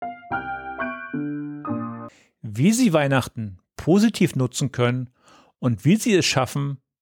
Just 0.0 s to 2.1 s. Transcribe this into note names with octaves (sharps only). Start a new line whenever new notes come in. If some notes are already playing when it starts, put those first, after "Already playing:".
F5
C2 G5 F6 F#6
E5 C#6 F#6 G6 D7
D3
A#2 D4 D#6